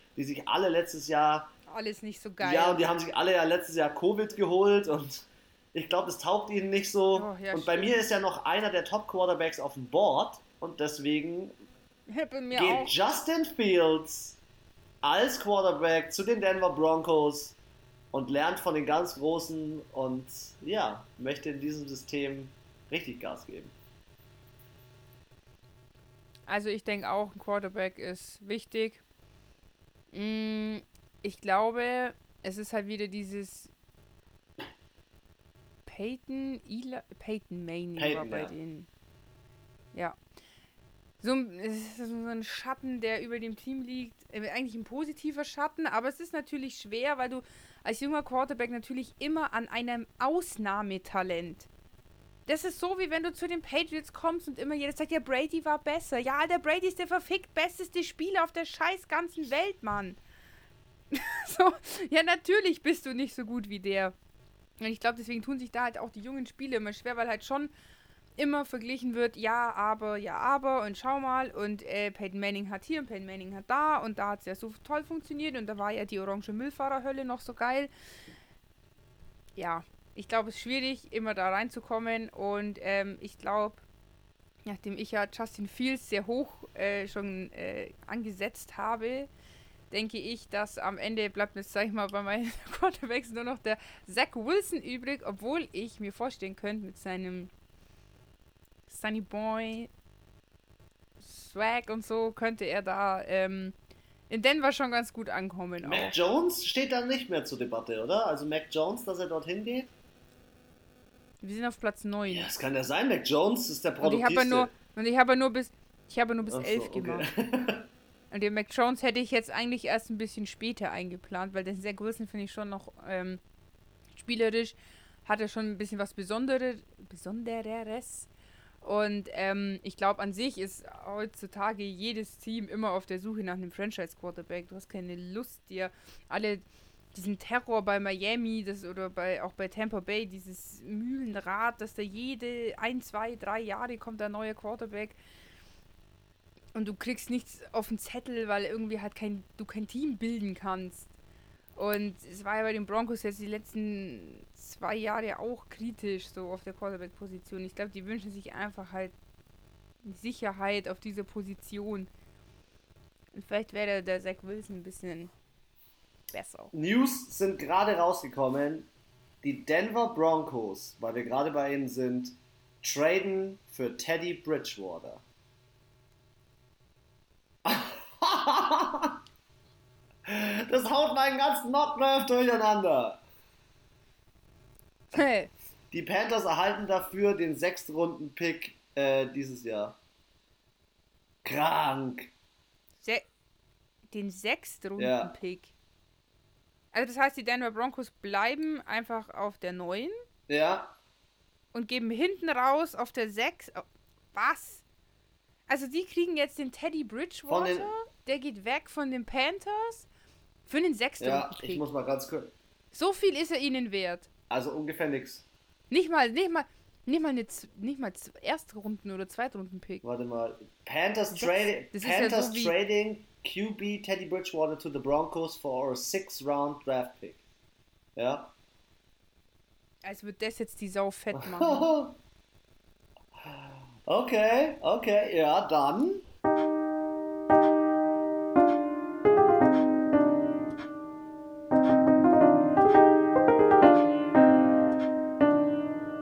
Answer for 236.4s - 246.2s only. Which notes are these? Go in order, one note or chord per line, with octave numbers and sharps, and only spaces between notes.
D#4 G4
D#4 G4
D4 F4
G#4
G4
F4
C4 D#4
D4
C4 D#4
C4 D#4
C4 D#4
F4
D#4
D4 F4
G4
G#4
D#4 G4
C5
A#4
G#4
G4
D4 F4
C4 D#4
D4